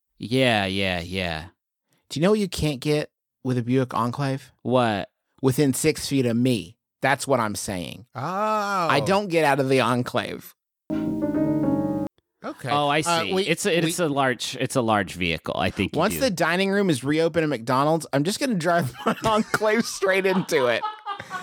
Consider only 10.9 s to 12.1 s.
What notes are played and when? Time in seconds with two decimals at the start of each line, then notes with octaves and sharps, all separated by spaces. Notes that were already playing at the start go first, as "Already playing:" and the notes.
Already playing: A1 D#4
11.07 A1
11.22 D4
11.34 D3 D#4
11.46 D4
11.63 G2 C#4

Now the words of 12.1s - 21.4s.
Okay. Oh, I Uh, see. we- it's a, it's we- a large it's a large vehicle. I think. you Once do. the dining room is reopened at McDonald's, I'm just going to drive my Enclave straight into it.